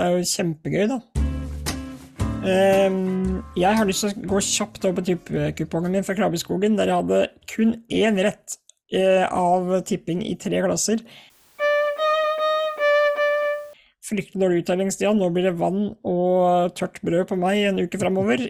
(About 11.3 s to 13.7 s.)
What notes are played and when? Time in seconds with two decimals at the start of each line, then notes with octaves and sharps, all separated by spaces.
11.60 D5
11.99 D#5
12.39 D#5
12.79 D5
13.18 D5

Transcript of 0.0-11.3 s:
Det er jo kjempegøy, da. Uh, jeg har lyst til å gå kjapt over på tippekupongen min fra Krabbeskogen, der jeg hadde kun én rett av tipping i tre klasser.